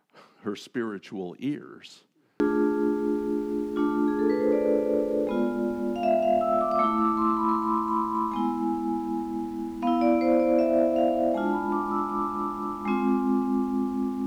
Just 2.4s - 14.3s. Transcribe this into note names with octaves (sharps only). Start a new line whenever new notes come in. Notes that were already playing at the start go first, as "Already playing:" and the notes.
Already playing: A3 D4 F4 G#4
A3 D4 F4
G#4
A4
B4
C5
D5
G#3 B3 F4
F5
E5
F5
E6
D6
D6
A3 E4 E6
D6
C6
B5
C6
B5
C6
B5
C6
B5
G#3 B3 E4 G#5
B3 E4 F5
D5
C5
D5
E5
F5
G#3 D4 F4 A5
B5
D6
E6
D6
G#3 C4 F4